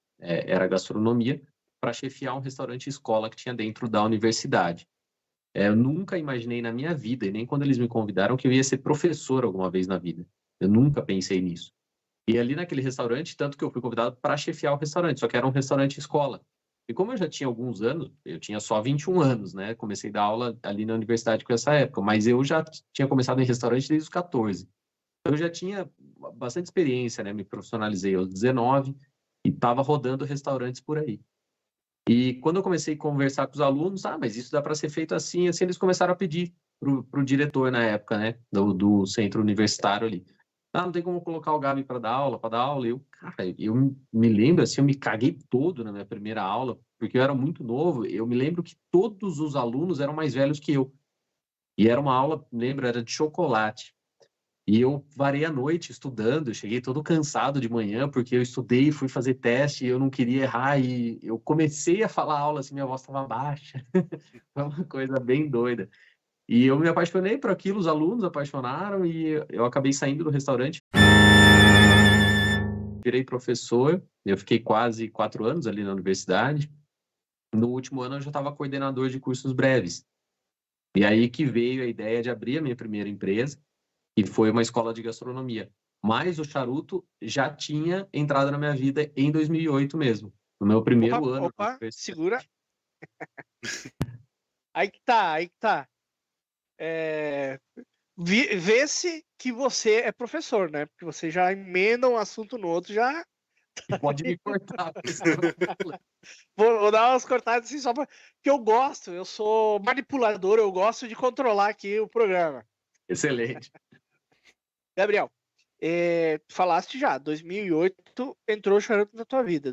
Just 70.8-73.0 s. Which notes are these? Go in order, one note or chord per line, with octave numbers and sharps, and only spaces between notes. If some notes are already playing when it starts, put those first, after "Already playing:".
D#2 G#2 A6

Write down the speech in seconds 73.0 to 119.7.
virei professor, eu fiquei quase quatro anos ali na universidade. No último ano eu já estava coordenador de cursos breves. E aí que veio a ideia de abrir a minha primeira empresa, que foi uma escola de gastronomia. Mas o charuto já tinha entrado na minha vida em 2008 mesmo, no meu primeiro opa, ano. Opa, segura. aí que tá, aí que tá. É... Vê-se que você é professor, né? Porque você já emenda um assunto no outro, já. Pode me cortar. vou, vou, dar umas cortadas assim só porque eu gosto, eu sou manipulador, eu gosto de controlar aqui o programa. Excelente. Gabriel, é, falaste já, 2008 entrou o charuto na tua vida.